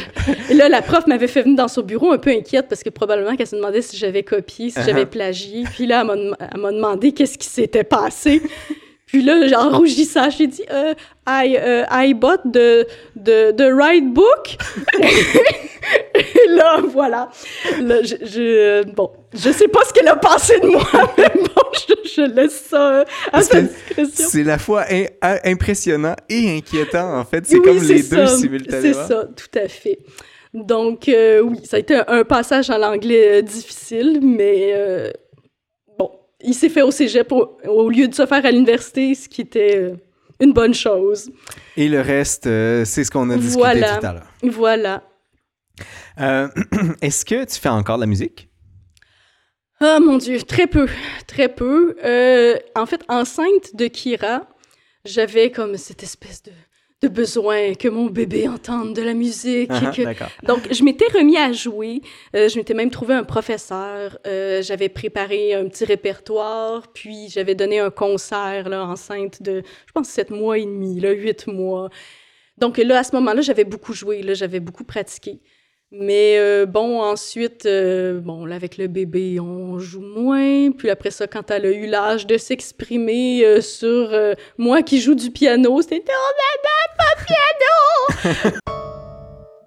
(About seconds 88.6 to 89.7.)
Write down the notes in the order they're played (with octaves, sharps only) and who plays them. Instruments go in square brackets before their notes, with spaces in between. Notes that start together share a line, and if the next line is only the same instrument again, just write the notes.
[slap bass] G1 C#2 G#2 [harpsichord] D3 [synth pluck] D#5 E5 [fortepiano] C#6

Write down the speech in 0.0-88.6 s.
et, là, la prof m'avait fait venir dans son bureau un peu inquiète parce que probablement qu'elle se demandait si j'avais copié, si j'avais uh-huh. plagié. Puis là, elle m'a demandé qu'est-ce qui s'était passé. Puis là, en rougissant, j'ai dit euh, I, uh, I bought the, the, the right book. Et là, voilà. Là, je, je, bon, je sais pas ce qu'elle a pensé de moi, mais bon, je, je laisse ça euh, à sa discrétion. C'est la fois impressionnant et inquiétant, en fait. C'est comme les deux simultanément. C'est ça, tout à fait. Donc, euh, oui, ça a été un, passage en anglais difficile, mais il s'est fait au cégep au, lieu de se faire à l'université, ce qui était euh, une bonne chose. Et le reste, euh, c'est ce qu'on a discuté voilà. tout à l'heure. Voilà. Euh, est-ce que tu fais encore de la musique? Ah mon Dieu, très peu, très peu. en fait, enceinte de Kira, j'avais comme cette espèce de de besoin que mon bébé entende de la musique. Ah, donc, je m'étais remis à jouer. Euh, je m'étais même trouvé un professeur. Euh, j'avais préparé un petit répertoire, puis j'avais donné un concert là, enceinte de, je pense, sept mois et demi, là, huit mois. Donc là, à ce moment-là, j'avais beaucoup joué, là, j'avais beaucoup pratiqué. Mais euh, bon, ensuite, euh, bon, là, avec le bébé, on joue moins. Puis après ça, quand elle a eu l'âge de s'exprimer euh, sur moi qui joue du piano, c'était «Oh, maman, pas piano!